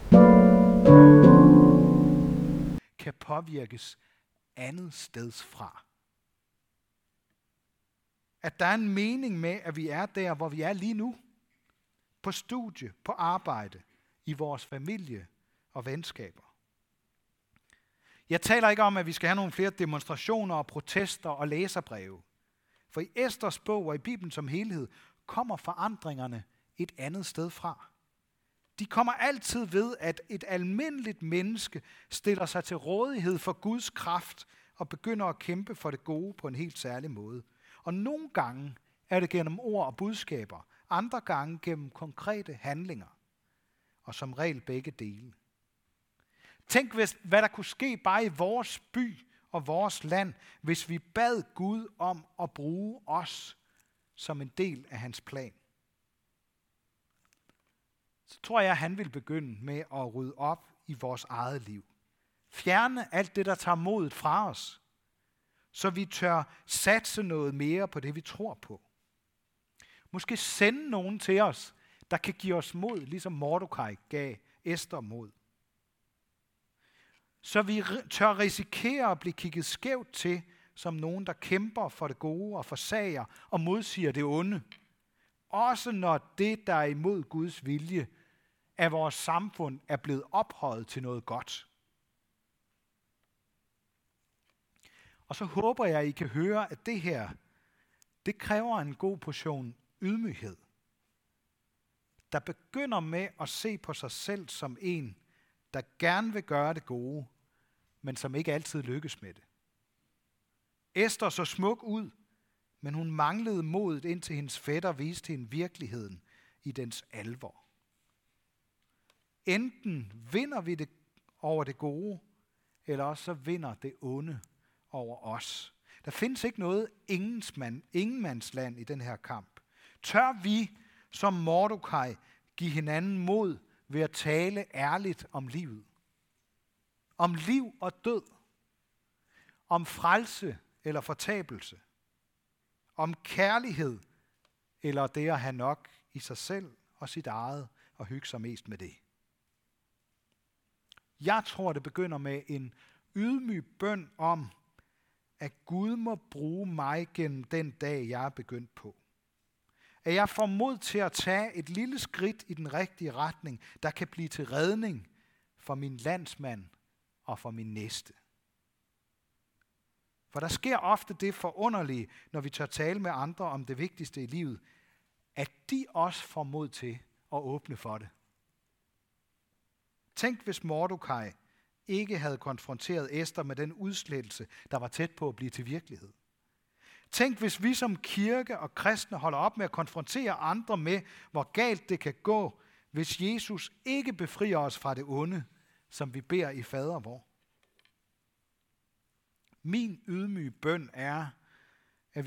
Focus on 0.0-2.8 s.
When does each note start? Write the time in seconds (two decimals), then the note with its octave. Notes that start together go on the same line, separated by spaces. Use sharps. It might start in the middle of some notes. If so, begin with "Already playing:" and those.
0.12 F#3 A3 A#3 B4 D5 F5
0.85 D3 D4 B4 C#5
1.23 F3 B3 C#4 F#4 C5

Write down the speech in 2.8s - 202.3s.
kan påvirkes andet steds fra? At der er en mening med, at vi er der, hvor vi er lige nu. På studie, på arbejde, i vores familie og venskaber. Jeg taler ikke om, at vi skal have nogle flere demonstrationer og protester og læserbreve. For i Esters bog og i Bibelen som helhed kommer forandringerne et andet sted fra. De kommer altid ved, at et almindeligt menneske stiller sig til rådighed for Guds kraft og begynder at kæmpe for det gode på en helt særlig måde. Og nogle gange er det gennem ord og budskaber, andre gange gennem konkrete handlinger. Og som regel begge dele. Tænk, hvis, hvad der kunne ske bare i vores by og vores land, hvis vi bad Gud om at bruge os som en del af hans plan. Så tror jeg, at han vil begynde med at rydde op i vores eget liv. Fjerne alt det, der tager modet fra os, så vi tør satse noget mere på det, vi tror på. Måske sende nogen til os, der kan give os mod, ligesom Mordecai gav Esther mod så vi tør risikere at blive kigget skævt til som nogen, der kæmper for det gode og forsager og modsiger det onde. Også når det, der er imod Guds vilje, af vores samfund er blevet ophøjet til noget godt. Og så håber jeg, at I kan høre, at det her, det kræver en god portion ydmyghed. Der begynder med at se på sig selv som en, der gerne vil gøre det gode, men som ikke altid lykkes med det. Esther så smuk ud, men hun manglede modet, indtil hendes fætter viste hende virkeligheden i dens alvor. enten vinder vi det over det gode, eller også så vinder det onde over os. Der findes ikke noget ingensmand, ingenmandsland i den her kamp. Tør vi som Mordecai give hinanden mod ved at tale ærligt om livet? Om liv og død? Om frelse eller fortabelse? Om kærlighed eller det at have nok i sig selv og sit eget og hygge sig mest med det? Jeg tror, det begynder med en ydmyg bøn om, at Gud må bruge mig gennem den dag, jeg er begyndt på. At jeg får mod til at tage et lille skridt i den rigtige retning, der kan blive til redning for min landsmand og for min næste. For der sker ofte det forunderlige, når vi tør tale med andre om det vigtigste i livet, at de også får mod til at åbne for det. Tænk, hvis Mordecai ikke havde konfronteret Esther med den udslettelse, der var tæt på at blive til virkelighed. Tænk, hvis vi som kirke og kristne holder op med at konfrontere andre med, hvor galt det kan gå, hvis Jesus ikke befrier os fra det onde, som vi beder i fader vor. Min ydmyge bøn er, at